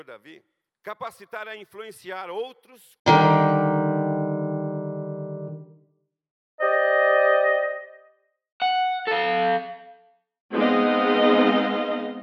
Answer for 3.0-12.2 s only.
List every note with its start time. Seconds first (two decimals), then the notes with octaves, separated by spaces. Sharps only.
3.06 D3 D#3 G3
6.61 G4 C5 D5 D#5
8.62 F#5
9.08 A4 F5
10.52 G#3 B3 C4 D#4 D#5 F5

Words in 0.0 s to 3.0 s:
Davi, capacitar a influenciar outros